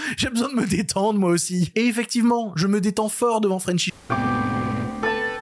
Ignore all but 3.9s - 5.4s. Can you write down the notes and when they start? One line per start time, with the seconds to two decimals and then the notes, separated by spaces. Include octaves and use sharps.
4.10 D2 G#2 B2 B3 C4 G5 D6
5.03 A4 B4 A5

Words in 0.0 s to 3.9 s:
J'ai besoin de me détendre moi aussi. Et effectivement, je me détends fort devant Frenchy.